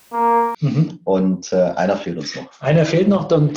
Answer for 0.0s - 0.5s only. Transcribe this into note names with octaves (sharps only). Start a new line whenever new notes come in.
A#3